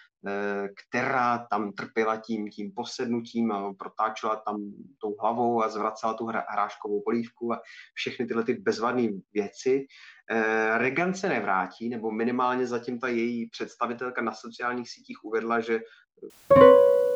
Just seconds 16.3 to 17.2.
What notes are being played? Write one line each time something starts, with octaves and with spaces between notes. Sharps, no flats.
C#5
C4
B4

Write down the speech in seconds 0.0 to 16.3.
Eh, která tam trpěla tím, tím posednutím a protáčela tam tou hlavou a zvracela tu hráškovou polívku a všechny tyhle ty bezvadné věci. Eh, Regan se nevrátí, nebo minimálně zatím ta její představitelka na sociálních sítích uvedla, že